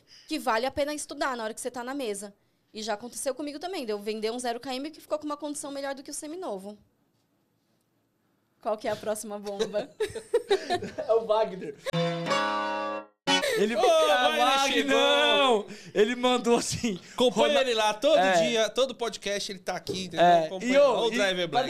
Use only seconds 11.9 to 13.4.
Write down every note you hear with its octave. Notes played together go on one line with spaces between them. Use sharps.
E3
G#2 C#5
F#3 C#4 F#4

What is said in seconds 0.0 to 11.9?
que vale a pena estudar na hora que você está na mesa. E já aconteceu comigo também, de eu vender um 0km que ficou com uma condição melhor do que o seminovo. Qual que é a próxima bomba? É o Wagner.